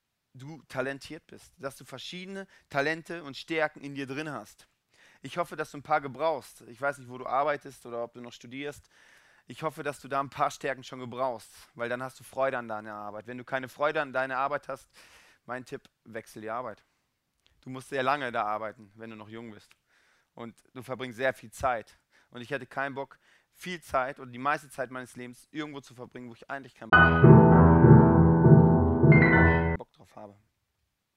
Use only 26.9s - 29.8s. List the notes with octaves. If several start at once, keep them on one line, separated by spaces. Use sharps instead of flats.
E2 D#6 F#6
C3 E3 A3
E2
C3 E3 A3
E2
C3 E3 A3
E2
C3 E3 A3
C7
B6
E2 F#6 A6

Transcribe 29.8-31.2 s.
Bock drauf habe.